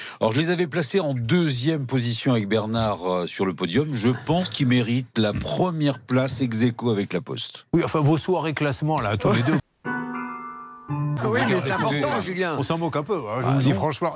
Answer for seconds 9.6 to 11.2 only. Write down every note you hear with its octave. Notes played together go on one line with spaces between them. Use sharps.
A#3 B3 F#4 A4 B4
D6 E6 F6 C7 D7 D#7
D3 A5 D#7